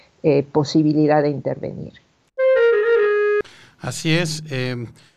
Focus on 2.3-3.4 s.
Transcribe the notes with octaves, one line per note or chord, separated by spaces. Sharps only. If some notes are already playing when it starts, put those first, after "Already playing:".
C5
A#4
G#4
A#4
G#4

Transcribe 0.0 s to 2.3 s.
eh, posibilidad de intervenir.